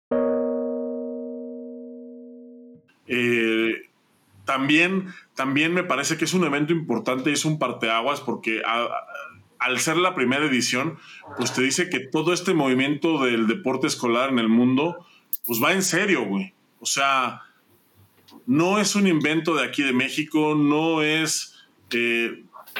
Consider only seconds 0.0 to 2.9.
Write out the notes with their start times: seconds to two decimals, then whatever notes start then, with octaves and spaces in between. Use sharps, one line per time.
0.11 B3 A#4 C#5 D#5